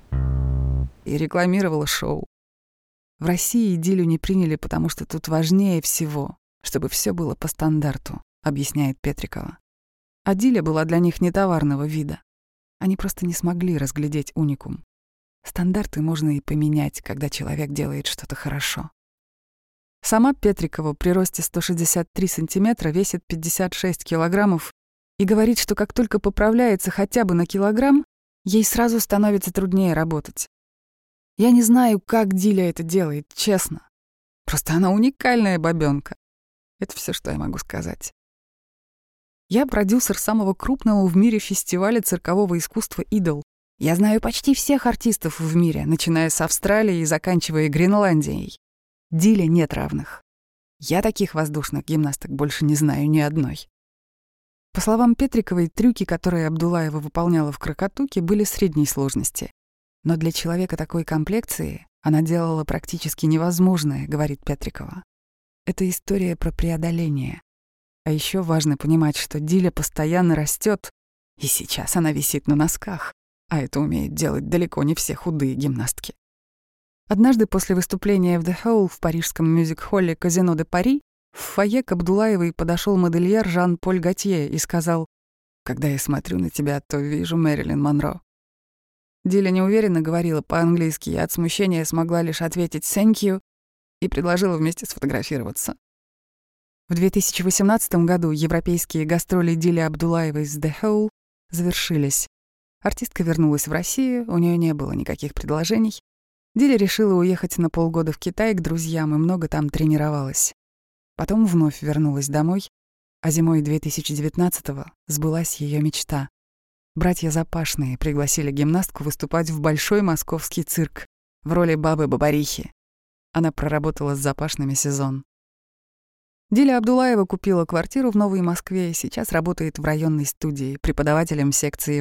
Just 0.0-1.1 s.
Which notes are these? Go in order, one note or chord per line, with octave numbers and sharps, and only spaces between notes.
C2